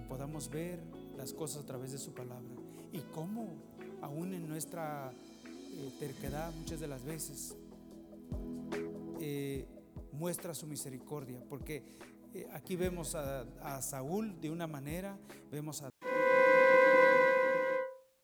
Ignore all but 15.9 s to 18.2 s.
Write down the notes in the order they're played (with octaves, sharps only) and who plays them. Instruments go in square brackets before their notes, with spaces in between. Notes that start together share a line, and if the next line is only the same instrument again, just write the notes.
[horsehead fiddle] B4 C5